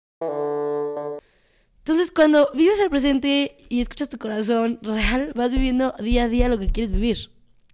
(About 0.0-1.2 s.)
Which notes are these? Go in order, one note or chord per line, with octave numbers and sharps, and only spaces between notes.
E3
D3
D3